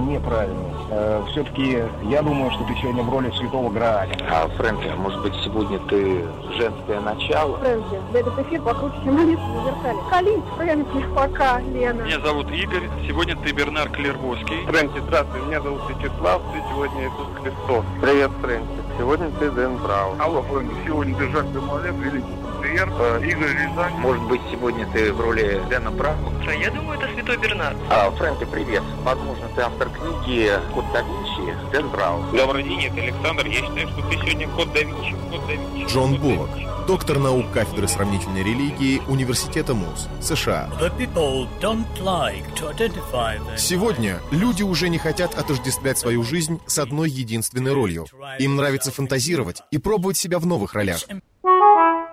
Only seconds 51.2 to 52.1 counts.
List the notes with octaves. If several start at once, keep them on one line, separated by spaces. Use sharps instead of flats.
F#4
G#4
E4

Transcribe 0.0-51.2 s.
неправильный. Э, все-таки я думаю, что ты сегодня в роли святого Грааля. А, Фрэнки, а может быть сегодня ты женское начало? Фрэнки, да этот эфир покруче, чем на зеркале. Колись, Фрэнки, пока, Лена. Меня зовут Игорь. Сегодня ты Бернар Клервоский. Фрэнки, здравствуй. Меня зовут Вячеслав. Ты сегодня Иисус Христос. Привет, Фрэнки. Сегодня ты Дэн Браун. Алло, Фрэнки, сегодня ты Жак де Моле, великий патриарх, э, Игорь Рязань. Может быть сегодня ты в роли Дэна Брауна? Я думаю, это святой Бернард. А, Фрэнки, привет. Возможно, ты автор книги Код да Винчи, Дэн Браун. Добрый день, это Александр. Я считаю, что ты сегодня код да Винчи. Код да Винчи. Джон Буллок, доктор наук кафедры сравнительной религии Университета МУЗ, США. Сегодня люди уже не хотят отождествлять свою жизнь с одной единственной ролью. Им нравится фантазировать и пробовать себя в новых ролях.